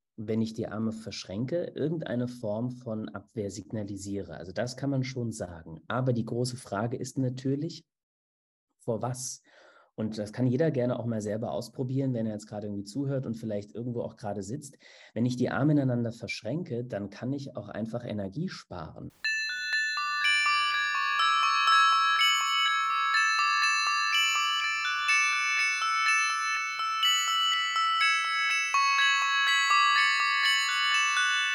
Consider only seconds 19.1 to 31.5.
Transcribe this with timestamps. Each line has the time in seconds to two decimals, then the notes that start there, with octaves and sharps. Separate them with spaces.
19.24 A6 E7
19.49 F#6
19.73 A6 E7
19.97 D6
20.21 G#6 D7 F#7
20.46 D6
20.71 G#6 D7 F#7
20.95 C#6
21.19 E6 G#6
21.43 C#6
21.67 E6 G#6
21.92 C#6
22.16 G#6 C#7 F#7
22.41 C#6
22.66 G#6 C#7 F#7
22.90 D6
23.14 A6 E7
23.39 D6
23.62 A6 E7
23.87 D6
24.11 A6 D7 F#7
24.35 D6
24.60 A6 D7 F#7
24.85 F#6
25.08 A6 C#7 E7
25.33 F#6
25.57 A6 C#7 E7
25.82 E6
26.06 A6 E7
26.30 E6
26.55 A6 E7
26.79 E6
27.03 B6 F#7
27.28 E6
27.52 B6 F#7
27.76 E6
28.01 G#6 C#7 E7
28.25 E6
28.50 G#6 C#7 E7
28.74 C#6
28.99 G#6 B6 F#7
29.22 C#6
29.47 G#6 B6 F#7
29.70 D6
29.96 A6 C#7 F#7
30.20 D6
30.43 A6 C#7 F#7
30.69 F#6
30.92 A6 E7
31.17 F#6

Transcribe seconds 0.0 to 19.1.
wenn ich die Arme verschränke, irgendeine Form von Abwehr signalisiere. Also das kann man schon sagen. Aber die große Frage ist natürlich, vor was? Und das kann jeder gerne auch mal selber ausprobieren, wenn er jetzt gerade irgendwie zuhört und vielleicht irgendwo auch gerade sitzt. Wenn ich die Arme ineinander verschränke, dann kann ich auch einfach Energie sparen.